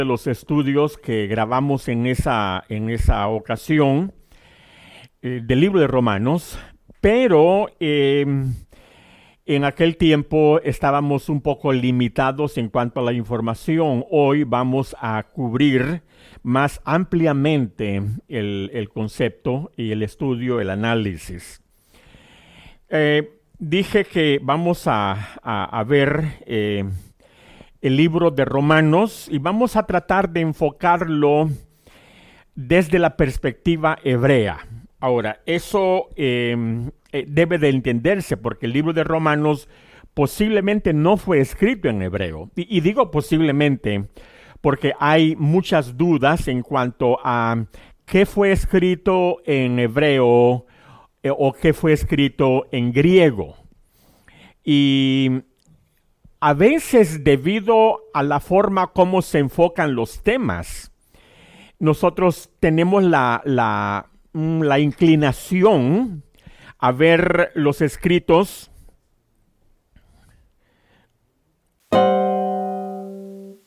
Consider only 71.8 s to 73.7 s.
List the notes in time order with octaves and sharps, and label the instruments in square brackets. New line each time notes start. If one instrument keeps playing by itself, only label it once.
[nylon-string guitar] G3 C5 [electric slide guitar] D#5 F#5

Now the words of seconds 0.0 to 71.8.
de los estudios que grabamos en esa, en esa ocasión eh, del libro de Romanos, pero em, en aquel tiempo estábamos un poco limitados en cuanto a la información. Hoy vamos a cubrir más ampliamente el, concepto y el estudio, el análisis. Eh, dije que vamos a, ver eh, el libro de Romanos y vamos a tratar de enfocarlo desde la perspectiva hebrea. Ahora, eso em, eh, debe de entenderse porque el libro de Romanos posiblemente no fue escrito en hebreo. Y, digo posiblemente porque hay muchas dudas en cuanto a qué fue escrito en hebreo eh, o qué fue escrito en griego. Y a veces debido a la forma como se enfocan los temas, nosotros tenemos la, la la inclinación a ver los escritos